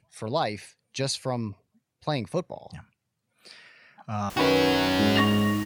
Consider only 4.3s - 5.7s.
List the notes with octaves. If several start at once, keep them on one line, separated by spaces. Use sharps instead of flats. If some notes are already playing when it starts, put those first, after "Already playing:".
D#3 C#4 F#4 B4
G#2
C#6 A#6 F7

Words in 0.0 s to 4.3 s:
for life just from playing football. Yeah.